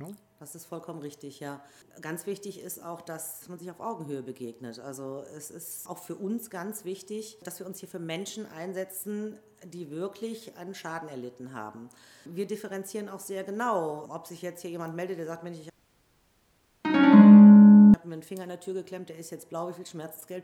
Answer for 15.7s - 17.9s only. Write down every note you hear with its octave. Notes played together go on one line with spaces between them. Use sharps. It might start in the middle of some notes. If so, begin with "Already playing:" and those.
D#4
C#4
D4
G#3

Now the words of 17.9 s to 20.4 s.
habe mir einen Finger in der Tür geklemmt, der ist jetzt blau, wie viel Schmerzensgeld